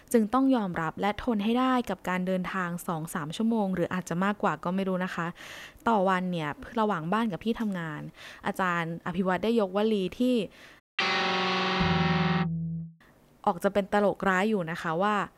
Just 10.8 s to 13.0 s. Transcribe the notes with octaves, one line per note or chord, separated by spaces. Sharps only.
F#3 G4
F2 E3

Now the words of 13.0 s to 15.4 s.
ออกจะเป็นตลกร้ายอยู่นะคะว่า